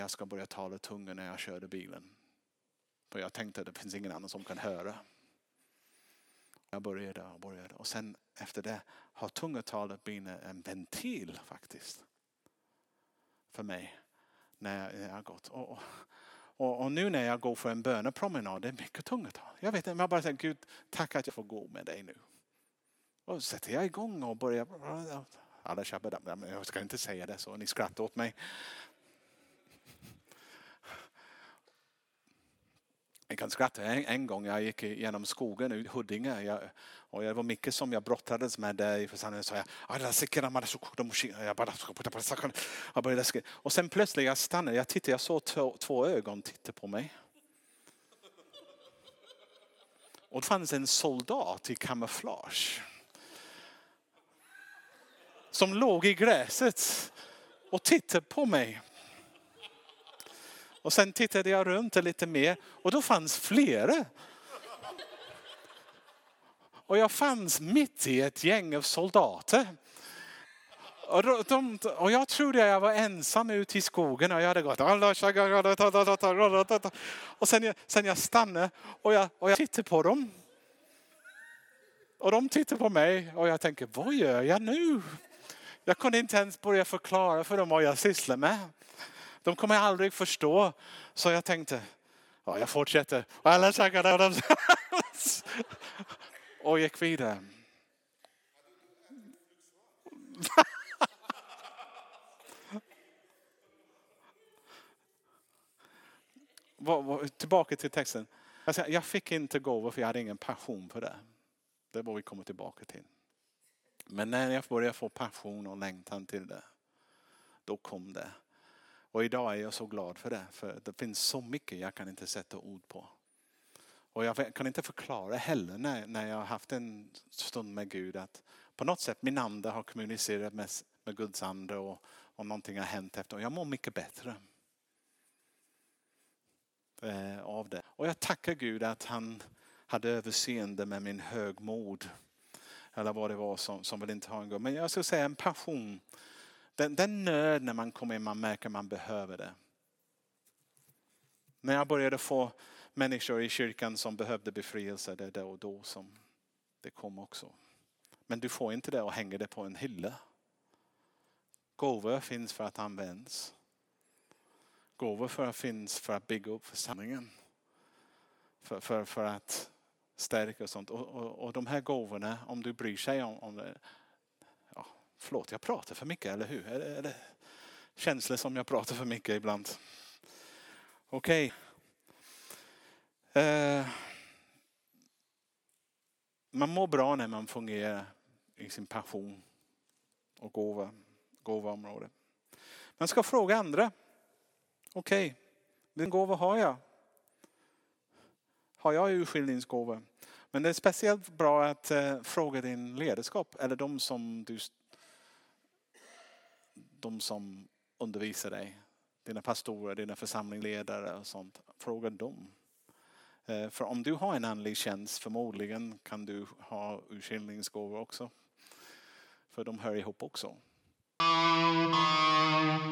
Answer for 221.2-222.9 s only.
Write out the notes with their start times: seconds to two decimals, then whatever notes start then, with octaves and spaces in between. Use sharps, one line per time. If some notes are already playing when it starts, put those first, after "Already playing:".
Already playing: E3
221.93 D#3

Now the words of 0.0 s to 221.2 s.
att jag ska börja tala tunga när jag körde bilen. För jag tänkte att det finns ingen annan som kan höra. Jag började och började och sen efter det har tungotalet blivit en ventil faktiskt. För mig när jag har gått. Och, och, och, nu när jag går för en bönepromenad, det är mycket tungotal. Jag vet inte, jag bara säger, Gud, tack att jag får gå med dig nu. Och så sätter jag igång och börjar alla jag ska inte säga det så, ni skrattar åt mig. Jag kan skratta en, en gång, jag gick genom skogen i Huddinge jag, och det var mycket som jag brottades med där i församlingen. Så jag, ah, jag började och sen plötsligt jag stannade, jag tittade, jag såg två, två ögon titta på mig. Och det fanns en soldat i kamouflage. Som låg i gräset och tittade på mig. Och sen tittade jag runt lite mer och då fanns flera. Och jag fanns mitt i ett gäng av soldater. Och, de, och jag trodde jag var ensam ute i skogen och jag hade gått. Och sen, jag, sen jag stannade och jag, och jag tittade på dem. Och de tittade på mig och jag tänker, vad gör jag nu? Jag kunde inte ens börja förklara för dem vad jag sysslar med. De kommer aldrig förstå. Så jag tänkte, ja, jag fortsätter. Och gick vidare. tillbaka till texten. Jag fick inte gåvor för jag hade ingen passion för det. Det var vi kommer tillbaka till. Men när jag började få passion och längtan till det, då kom det. Och idag är jag så glad för det, för det finns så mycket jag kan inte sätta ord på. Och jag kan inte förklara heller när, när jag har haft en stund med Gud att på något sätt min ande har kommunicerat med, med Guds ande och, och någonting har hänt efter och jag mår mycket bättre. Eh, av det. Och jag tackar Gud att han hade överseende med min högmod. Eller vad det var som, som vill inte ha en gång. Men jag skulle säga en passion. Den, den nöd när man kommer in, man märker man behöver det. När jag började få människor i kyrkan som behövde befrielse, det är då och då som det kom också. Men du får inte det och hänger det på en hylla. Gåvor finns för att användas. Gåvor för att finns för att bygga upp församlingen. För, för, för att stärka och sånt. Och, och, och de här gåvorna, om du bryr sig om, om det. Förlåt, jag pratar för mycket, eller hur? Är det, är det känslor som jag pratar för mycket ibland? Okej. Okay. Eh, man mår bra när man fungerar i sin passion och gåva, gåvaområde. Man ska fråga andra. Okej, okay, vilken gåva har jag? Har jag urskiljningsgåva? Men det är speciellt bra att eh, fråga din ledarskap eller de som, du, de som undervisar dig. Dina pastorer, dina församlingsledare och sånt. Fråga dem. Eh, för om du har en andlig tjänst förmodligen kan du ha urskiljningsgåvor också. För de hör ihop också.